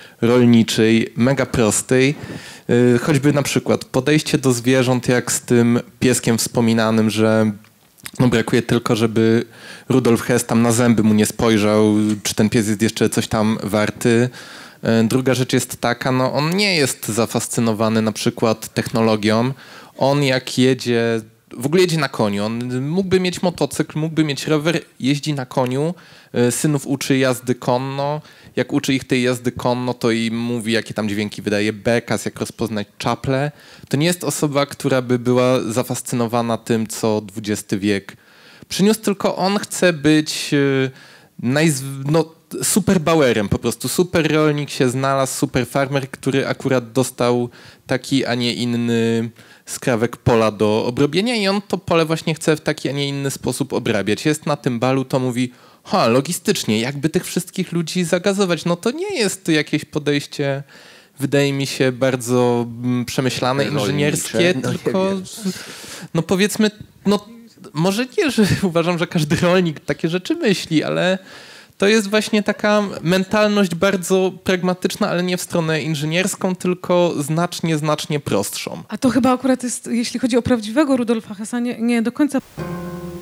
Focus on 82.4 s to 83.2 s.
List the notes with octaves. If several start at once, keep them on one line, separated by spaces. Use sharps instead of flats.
D#2 F3 F#3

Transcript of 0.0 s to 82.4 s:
rolniczej, mega prostej. Yy, Choćby na przykład podejście do zwierząt, jak z tym pieskiem wspominanym, że no brakuje tylko, żeby Rudolf Hess tam na zęby mu nie spojrzał, czy ten pies jest jeszcze coś tam warty. E, Druga rzecz jest taka, no on nie jest zafascynowany na przykład technologią. On jak jedzie, w ogóle jedzie na koniu. On mógłby mieć motocykl, mógłby mieć rower, jeździ na koniu. E, Synów uczy jazdy konno. Jak uczy ich tej jazdy konno, to im mówi, jakie tam dźwięki wydaje bekas, jak rozpoznać czaple. To nie jest osoba, która by była zafascynowana tym, co XX wiek przyniósł, tylko on chce być e, najz- no, super bauerem po prostu. Super rolnik się znalazł, super farmer, który akurat dostał taki, a nie inny skrawek pola do obrobienia i on to pole właśnie chce w taki, a nie inny sposób obrabiać. Jest na tym balu, to mówi, ha, logistycznie, jakby tych wszystkich ludzi zagazować. No to nie jest jakieś podejście, wydaje mi się, bardzo mm, przemyślane, inżynierskie, No tylko no powiedzmy, no może nie, że uważam, że każdy rolnik takie rzeczy myśli, ale to jest właśnie taka mentalność bardzo pragmatyczna, ale nie w stronę inżynierską, tylko znacznie, znacznie prostszą. A to chyba akurat jest, jeśli chodzi o prawdziwego Rudolfa Hessa, nie, nie do końca